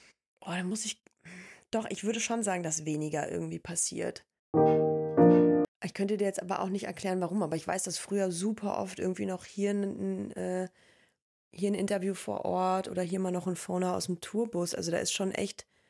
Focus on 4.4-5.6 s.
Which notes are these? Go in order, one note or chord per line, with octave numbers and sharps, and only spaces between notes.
D#3 A#3 D#4 G4
F3 A#3 D4